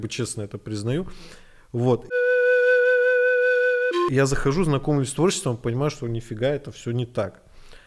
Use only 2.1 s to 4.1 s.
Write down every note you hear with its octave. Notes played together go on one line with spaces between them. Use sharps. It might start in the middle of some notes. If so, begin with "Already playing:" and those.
Already playing: B4
F4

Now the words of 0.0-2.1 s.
бы, честно это признаю. Вот,